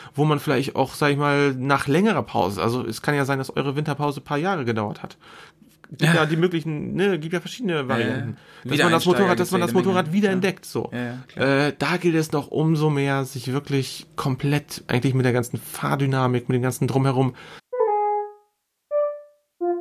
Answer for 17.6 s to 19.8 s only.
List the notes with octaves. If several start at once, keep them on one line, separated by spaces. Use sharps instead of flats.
B4
A4
G#4
D5
F4